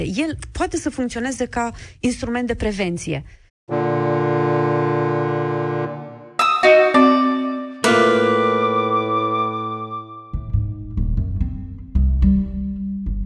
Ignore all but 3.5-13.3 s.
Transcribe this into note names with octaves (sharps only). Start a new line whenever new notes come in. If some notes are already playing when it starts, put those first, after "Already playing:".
A#2 D3
D#6 E6
D#4 F#4
C4 D5
A2 A3 A#3 F4 B4 D6
A2
G#2
D#1
F#2
C4
C2
G3
G1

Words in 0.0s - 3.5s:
El poate să funcționeze ca instrument de prevenție